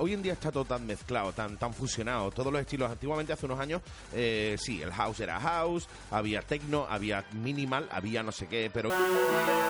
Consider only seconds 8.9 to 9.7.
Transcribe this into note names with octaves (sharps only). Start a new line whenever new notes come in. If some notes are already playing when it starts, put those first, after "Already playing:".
Already playing: F#3
F#4
B4 E5 A5
E3 A3
E4 C#5 A5